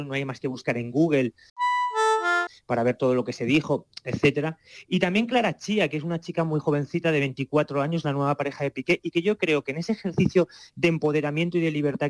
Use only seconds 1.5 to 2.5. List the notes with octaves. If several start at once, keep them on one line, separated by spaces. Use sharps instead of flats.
B5
A4
F4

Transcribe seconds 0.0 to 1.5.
no hay más que buscar en Google